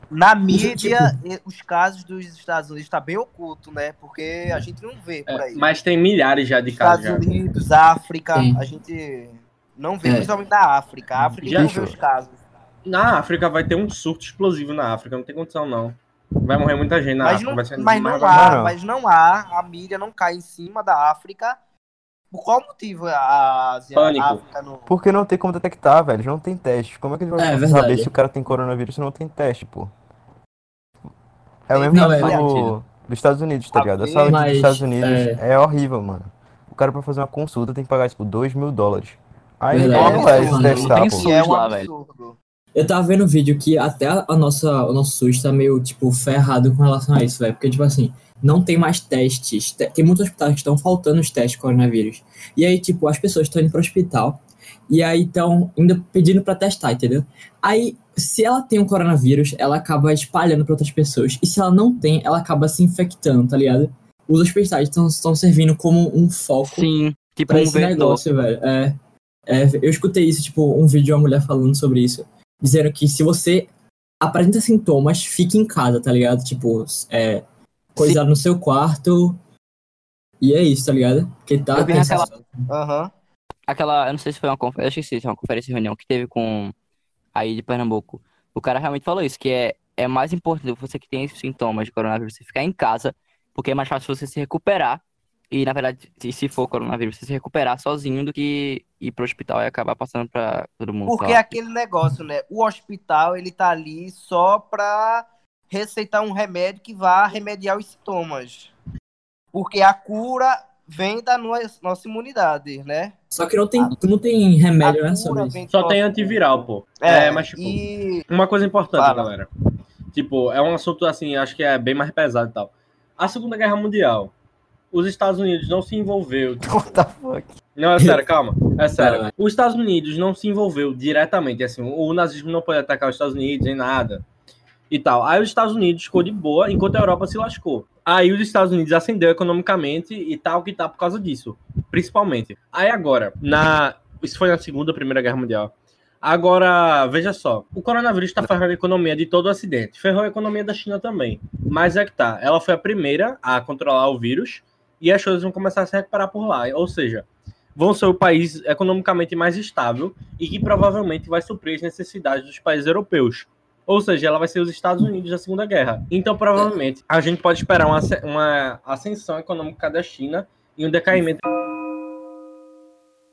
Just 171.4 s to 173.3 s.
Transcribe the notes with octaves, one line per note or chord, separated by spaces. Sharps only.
D#4 C5 F5 B5 D#6 D#7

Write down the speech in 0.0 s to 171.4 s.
Na mídia, e- os casos dos Estados Unidos tá bem oculto, né? Porque a gente não vê por É, aí. mas tem milhares já de casos. Estados Já. Unidos, África, Sim. a gente não vê, É. principalmente da África. A África Já não vê os casos. Na África vai ter um surto explosivo na África, não tem condição não. Vai morrer muita gente na Mas África. não, vai ser mas não há, mas não há, a mídia não cai em cima da África. Por qual motivo a Ásia, África não... Porque não tem como detectar, velho. Não tem teste. Como é que eles vão É, saber verdade. se o cara tem coronavírus se não tem teste, pô? É o mesmo Não, é do- dos Estados Unidos, tá ligado? A Mas, saúde dos Estados Unidos é- é... horrível, mano. O cara pra fazer uma consulta tem que pagar, tipo, 2 mil dólares. Aí Verdade. como vai É, se testar, pô? SUS é um lá, velho. absurdo. Eu tava vendo um vídeo que até a nossa, o nosso SUS tá meio, tipo, ferrado com relação a isso, velho. Porque, tipo assim, não tem mais testes. Te- Tem muitos hospitais que estão faltando os testes de coronavírus. E aí, tipo, as pessoas estão indo pro hospital e aí estão indo pedindo pra testar, entendeu? Aí, se ela tem um coronavírus, ela acaba espalhando pra outras pessoas. E se ela não tem, ela acaba se infectando, tá ligado? Os hospitais estão servindo como um foco Sim, tipo pra um esse vetor. negócio, velho. É, é, eu escutei isso, tipo, um vídeo de uma mulher falando sobre isso. Dizendo que se você apresenta sintomas, fique em casa, tá ligado? Tipo, é, coisar no seu quarto. E é isso, tá ligado? Porque tá. Eu vi essa- Aham. Aquela, eu não sei se foi uma conferência, eu esqueci, se foi uma conferência de reunião que teve com aí de Pernambuco. O cara realmente falou isso, que é, é mais importante você que tem esses sintomas de coronavírus você ficar em casa, porque é mais fácil você se recuperar E, na verdade, se, se for coronavírus, você se recuperar sozinho do que ir pro hospital e acabar passando pra todo mundo. Porque sei lá. aquele negócio, né? O hospital, ele tá ali só pra receitar um remédio que vá remediar os sintomas. Porque a cura vem da nossa, nossa imunidade, né? Só que não tem, não tem remédio, a né, Só tem antiviral, pô. É, É, mas tipo, e uma coisa importante, Fala. galera. Tipo, é um assunto assim, acho que é bem mais pesado e tal. A Segunda Guerra Mundial, os Estados Unidos não se envolveu. What the fuck? Não, é sério, calma. É sério. Vai. Os Estados Unidos não se envolveu diretamente, assim, o nazismo não pode atacar os Estados Unidos nem nada. E tal. Aí os Estados Unidos ficou de boa, enquanto a Europa se lascou. Aí os Estados Unidos ascendeu economicamente e tal que tá por causa disso, principalmente. Aí agora, na isso foi na Segunda, Primeira Guerra Mundial. Agora, veja só, o coronavírus está ferrando a economia de todo o Ocidente. Ferrou a economia da China também. Mas é que tá, ela foi a primeira a controlar o vírus e as coisas vão começar a se recuperar por lá. Ou seja, vão ser o país economicamente mais estável e que provavelmente vai suprir as necessidades dos países europeus. Ou seja, ela vai ser os Estados Unidos da Segunda Guerra. Então, provavelmente, a gente pode esperar uma, uma ascensão econômica da China e um decaimento